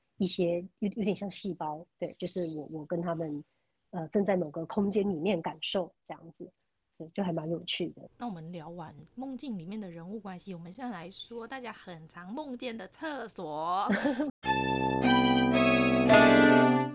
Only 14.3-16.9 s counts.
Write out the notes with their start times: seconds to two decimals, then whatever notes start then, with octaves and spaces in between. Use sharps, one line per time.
14.45 C2 A5
15.03 B3 G5 B5
15.54 C#5 E5 D#6
16.09 G#3 A3 D4
16.48 C3